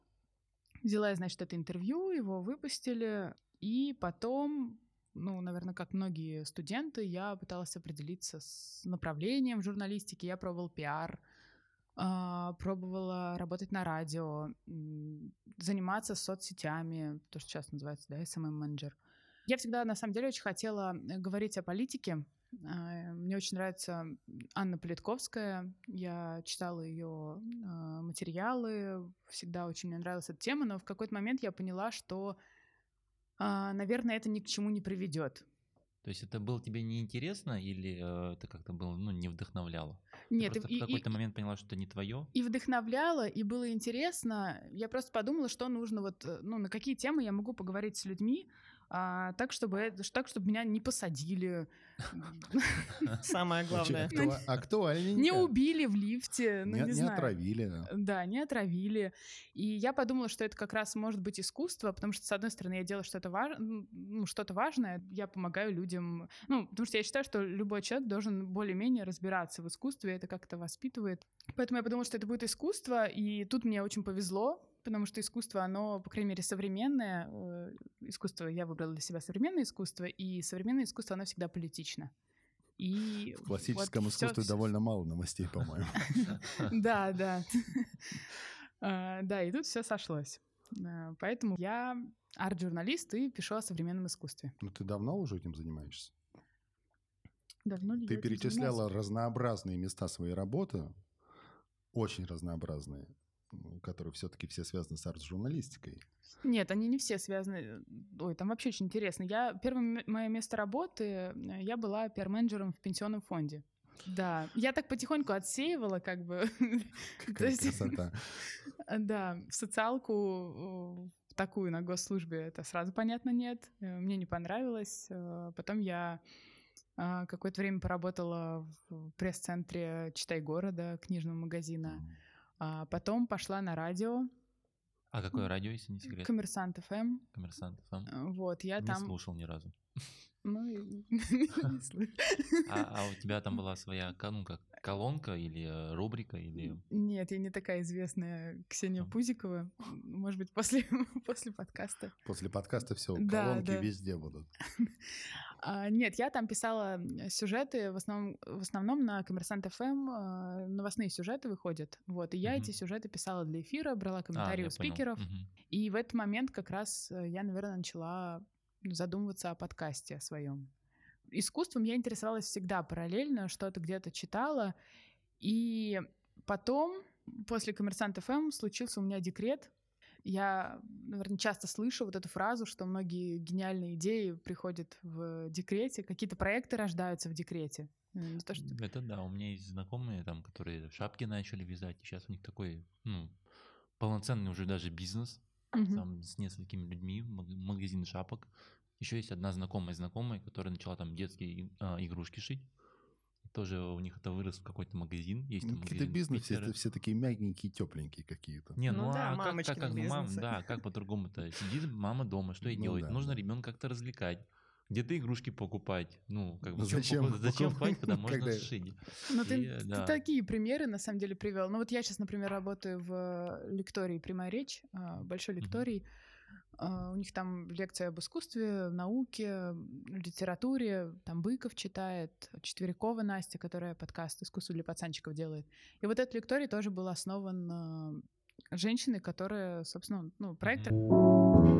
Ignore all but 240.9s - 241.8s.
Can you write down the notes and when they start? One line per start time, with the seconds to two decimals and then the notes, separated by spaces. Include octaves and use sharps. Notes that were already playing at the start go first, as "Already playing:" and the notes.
Already playing: A2
241.10 F#3 C#4 E4
241.53 E2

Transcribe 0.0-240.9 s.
Взяла я, значит, это интервью, его выпустили, и потом, ну, наверное, как многие студенты, я пыталась определиться с направлением в журналистике. Я пробовал пиар, а, пробовала работать на радио, заниматься соцсетями, то, что сейчас называется, да, SMM-менеджер. Я всегда, на самом деле, очень хотела э, говорить о политике. А, Мне очень нравится Анна Политковская. Я читала ее материалы, всегда очень мне нравилась эта тема, но в какой-то момент я поняла, что, а, наверное, это ни к чему не приведет. То есть это было тебе неинтересно или э, это как-то было, ну, не вдохновляло? Ты Нет, просто и- в какой-то и- момент поняла, что это не твое? и вдохновляло, и было интересно. Я просто подумала, что нужно вот, э, ну, на какие темы я могу поговорить с людьми, а, так, чтобы так, чтобы меня не посадили, Самое главное. Акту- Актуальненько. не убили в лифте, ну, Не- не, не знаю. отравили. Да, не отравили. И я подумала, что это как раз может быть искусство, потому что, с одной стороны, я делаю что-то важ... ну, что-то важное, я помогаю людям. Ну, потому что я считаю, что любой человек должен более-менее разбираться в искусстве, это как-то воспитывает. Поэтому я подумала, что это будет искусство, и тут мне очень повезло, потому что искусство, оно, по крайней мере, современное. Э, Искусство, я выбрала для себя современное искусство, и современное искусство, оно всегда политично. И В классическом вот искусстве всё- довольно мало новостей, по-моему. да, да. А, Да, и тут все сошлось. А, Поэтому я арт-журналист и пишу о современном искусстве. Ну, ты давно уже этим занимаешься? Давно ли Ты перечисляла разнообразные места своей работы, очень разнообразные, которые все-таки все связаны с арт-журналистикой. Нет, они не все связаны. Ой, там вообще очень интересно. Я первое мое место работы, э, я была пиар-менеджером в пенсионном фонде. Да, я так потихоньку отсеивала, как бы. Какая красота. Да, в социалку э, такую на госслужбе это сразу понятно нет. Э, Мне не понравилось. Э, Потом я какое-то время поработала в пресс-центре «Читай города» книжного магазина. А потом пошла на радио А какое радио, если не секрет? «Коммерсант ФМ». Коммерсант ФМ? Э, Вот, я Не там... слушал ни разу. Ну, и- не слышу. А, а у тебя там была своя, ну, как колонка или э, рубрика, или... Нет, я не такая известная Ксения А. Пузикова. Может быть, после, после подкаста. После подкаста все, Да, колонки да. везде будут. А, нет, я там писала сюжеты, в основном, в основном на Коммерсант ФМ э, новостные сюжеты выходят. Вот, и я эти сюжеты писала для эфира, брала А, комментарии я у понял. спикеров. И в этот момент как раз э, я, наверное, начала задумываться о подкасте о своем. Искусством я интересовалась всегда параллельно, что-то где-то читала. И потом, после Коммерсант ФМ, случился у меня декрет. Я, наверное, часто слышу вот эту фразу, что многие гениальные идеи приходят в декрете, какие-то проекты рождаются в декрете. То, что- Это да, у меня есть знакомые там, которые шапки начали вязать, и сейчас у них такой, ну, полноценный уже даже бизнес, Мгм. там с несколькими людьми, маг- магазин шапок. Еще есть одна знакомая знакомая, которая начала там детские а, игрушки шить. тоже у них это вырос в какой-то магазин. Есть там Какие-то бизнесы все, Питера. все такие мягенькие, тепленькие какие-то. Не, ну, Ну да, а как, как, как мам, да, как по-другому-то? Сидит мама дома, что ей Ну делать? да, Нужно да. ребенка как-то развлекать. Где-то игрушки покупать. Ну, как бы Ну, зачем, покупать, зачем покупать, когда можно когда- сшить? Ну, ты, И, ты да. такие примеры, на самом деле, привел. Ну, вот я сейчас, например, работаю в лектории «Прямая речь», а, большой лектории. А, У них там лекция об искусстве, науке, литературе. Там Быков читает, Четверякова Настя, которая подкаст «Искусство для пацанчиков» делает. И вот этот лекторий тоже был основан женщиной, которая, собственно, ну, проект Мгм.